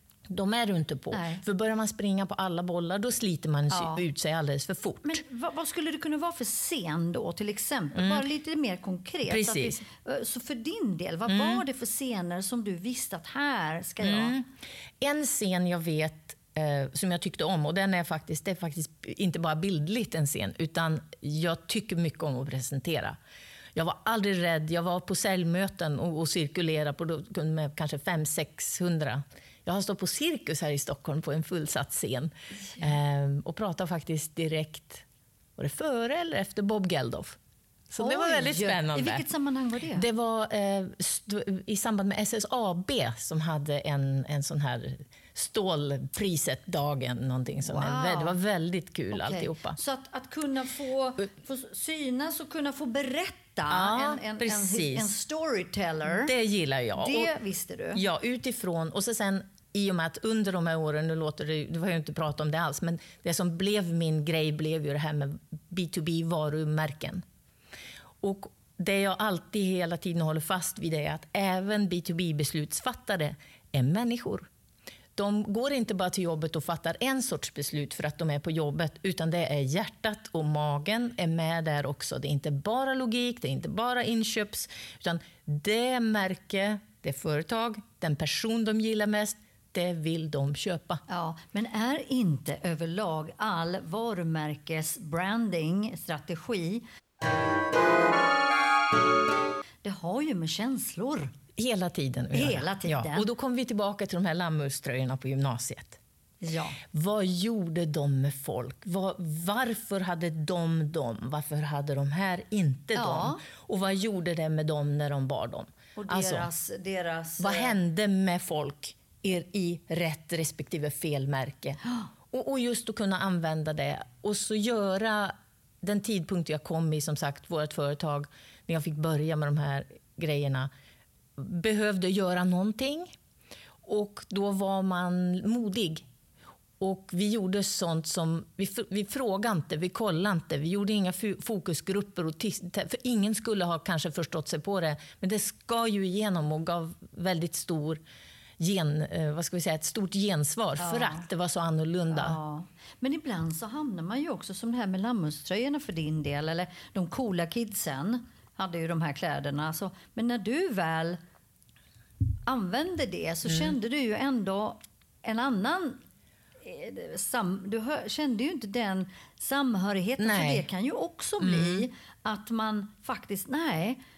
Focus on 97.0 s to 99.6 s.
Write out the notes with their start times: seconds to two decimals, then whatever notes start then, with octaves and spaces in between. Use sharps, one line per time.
97.22 G2 D#3 E3 C#5 G5 B5
97.73 E3 F3 G#3 D4 A#4 B4 C6 D#6
98.12 C#4 D5 C#6 F6
98.50 F5 G5 G#5
98.92 F#3 A3 D4 C#5
99.28 D4 G4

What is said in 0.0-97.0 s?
De är du inte på. Nej. För börjar man springa på alla bollar, då sliter man Ja. ut sig alldeles för fort. Men vad, vad skulle det kunna vara för scen då, till exempel? Bara lite mer konkret. Mm. Precis. Så, att vi, så för din del, vad var det för scener som du visste att här ska jag... Mm. En scen jag vet eh, som jag tyckte om, och den är faktiskt, det är faktiskt inte bara bildligt en scen, utan jag tycker mycket om att presentera. Jag var aldrig rädd. Jag var på säljmöten och, och cirkulerade på, med kanske 500-600. Jag har stått på Cirkus här i Stockholm på en fullsatt scen eh, och pratade faktiskt direkt, var det före eller efter Bob Geldof? Så Oj, det var väldigt spännande. I vilket sammanhang var det? Det var eh, i samband med SSAB som hade en, en sån här stålpriset-dagen. Någonting som wow. Det var väldigt kul okay. alltihopa. Så att, att kunna få, få synas och kunna få berätta Ja, en, en, en, en, storyteller. Det gillar jag. Det och, visste du? Ja, utifrån. Och så sen i och med att under de här åren, nu låter det, du har ju inte pratat om det alls, men det som blev min grej blev ju det här med B2B-varumärken. Och det jag alltid hela tiden håller fast vid är att även B2B-beslutsfattare är människor. De går inte bara till jobbet och fattar en sorts beslut för att de är på jobbet, utan det är hjärtat och magen är med där också. Det är inte bara logik, det är inte bara inköps, utan det märke, det företag, den person de gillar mest, det vill de köpa. Ja, men är inte överlag all varumärkesbranding, strategi,